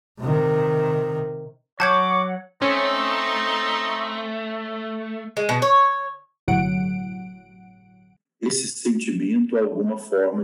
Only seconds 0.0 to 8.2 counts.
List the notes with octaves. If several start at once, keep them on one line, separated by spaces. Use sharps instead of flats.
C3 D#3
F#3 C#5 F#5 A5 D6 G6 G#6
A3 C4 C#4 D#4
G#3
B2
C#5
G1 A2 C3 F#3 F#5 D7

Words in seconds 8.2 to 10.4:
esse sentimento a alguma forma